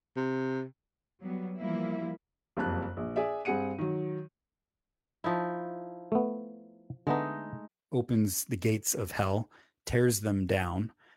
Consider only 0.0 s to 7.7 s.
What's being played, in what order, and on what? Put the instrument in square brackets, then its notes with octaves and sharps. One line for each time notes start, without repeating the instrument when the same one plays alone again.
[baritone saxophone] C3
[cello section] F#3 G3 B3
E3 F3 G3 A#3 E4
[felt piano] F#1 F2 G3 A5 F#6
A#1
G#4 D5 E5
G2 C4 G#4 F#5 C#7 D#7
D#3 F#3
[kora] F3 D#4 E4
[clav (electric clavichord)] A3 B3
[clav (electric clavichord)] D3 B3 [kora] G#3 A3 D#4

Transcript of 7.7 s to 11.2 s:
opens the gates of hell, tears them down,